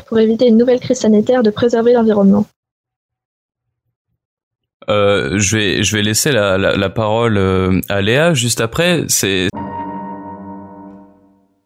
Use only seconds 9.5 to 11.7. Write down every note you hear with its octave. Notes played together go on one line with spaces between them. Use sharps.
F#1 G2 A#5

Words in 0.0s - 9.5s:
pour éviter une nouvelle crise sanitaire, de préserver l'environnement. Euh, je vais je vais laisser la, la, la parole euh, à Léa juste après. C'est